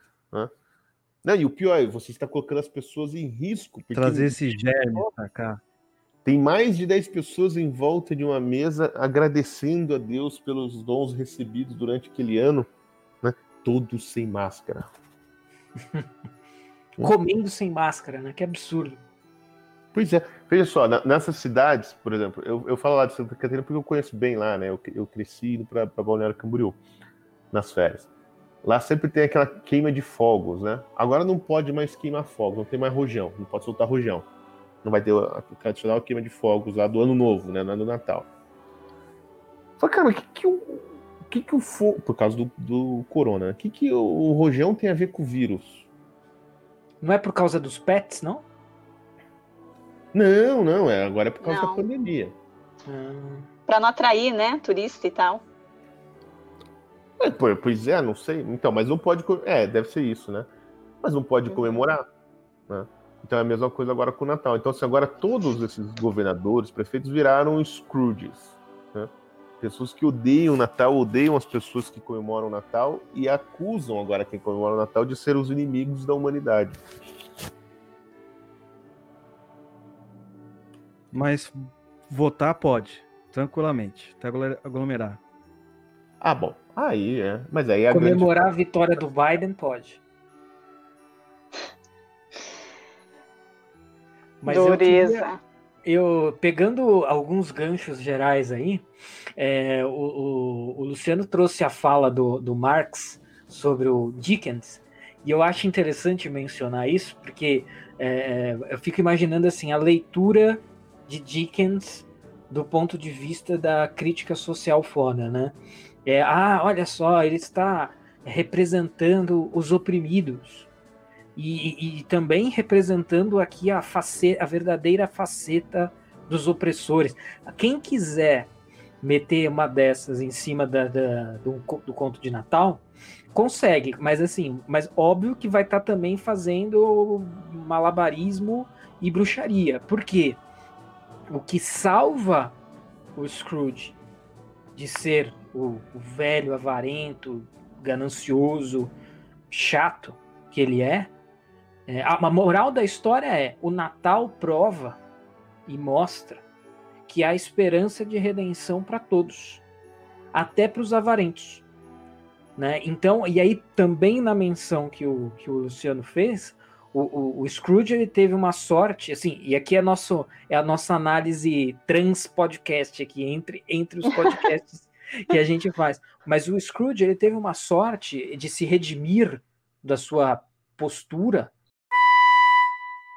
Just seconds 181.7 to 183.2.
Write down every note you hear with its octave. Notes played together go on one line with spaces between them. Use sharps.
B5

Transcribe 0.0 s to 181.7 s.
Né? Não, e o pior é, você está colocando as pessoas em risco. Trazer esse germe pra cá. tem mais de 10 pessoas em volta de uma mesa agradecendo a Deus pelos dons recebidos durante aquele ano, né? todos sem máscara. comendo sem máscara, né? Que absurdo. Pois é, veja só, na- nessas cidades, por exemplo, eu, eu falo lá de Santa Catarina porque eu conheço bem lá, né? Eu, eu cresci indo pra Balneário Camboriú nas férias. Lá sempre tem aquela queima de fogos, né? Agora não pode mais queimar fogos, não tem mais rojão, não pode soltar rojão. Não vai ter a, tradicional queima de fogos lá do ano novo, né? Não é do Natal. Só, cara, o que que o, o que que o fogo, por causa do, do corona, o que que o, o rojão tem a ver com o vírus? Não é por causa dos pets, não? Não, não, é, agora é por causa Não. da pandemia. Ah, Pra não atrair, né? Turista e tal. É, pois é, não sei. Então, mas não pode. É, deve ser isso, né? Mas não pode Uhum. comemorar. Né? Então é a mesma coisa agora com o Natal. Então, assim, agora todos esses governadores, prefeitos viraram Scrooges. Né? Pessoas que odeiam o Natal, odeiam as pessoas que comemoram o Natal e acusam agora quem comemora o Natal de ser os inimigos da humanidade. Mas votar pode, tranquilamente, até aglomer- aglomerar. Ah, bom. Aí é. Mas aí a grande. comemorar a vitória do Biden pode. Mas eu Dureza. queria- eu pegando alguns ganchos gerais aí, é, o, o- o Luciano trouxe a fala do, do Marx sobre o Dickens, e eu acho interessante mencionar isso, porque é, eu fico imaginando assim a leitura de Dickens do ponto de vista da crítica social foda, né? É, ah, olha só, ele está representando os oprimidos. E, e- e também representando aqui a, face, a verdadeira faceta dos opressores. Quem quiser meter uma dessas em cima da, da- do, do conto de Natal, consegue, mas assim, mas óbvio que vai estar também fazendo malabarismo e bruxaria. Por quê? O que salva o Scrooge de ser o, o velho avarento, ganancioso, chato que ele é, é, a, moral da história é: o Natal prova e mostra que há esperança de redenção para todos, até para os avarentos. Né? Então, e aí também na menção que o, que o Luciano fez, o, o, o Scrooge ele teve uma sorte, assim, e aqui é, nosso, é a nossa análise trans podcast aqui, entre, entre os podcasts que a gente faz. Mas o Scrooge ele teve uma sorte de se redimir da sua postura